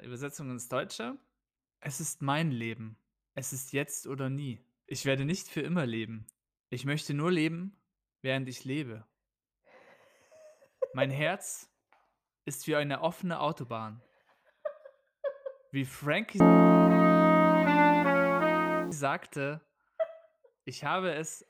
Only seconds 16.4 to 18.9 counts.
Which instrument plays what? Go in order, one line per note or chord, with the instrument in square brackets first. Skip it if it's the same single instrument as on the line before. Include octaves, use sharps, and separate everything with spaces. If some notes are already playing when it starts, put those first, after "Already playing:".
Already playing: [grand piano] F3 A3 C#4 F4 [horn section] D#4
[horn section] D#4
D4
C#4
D#4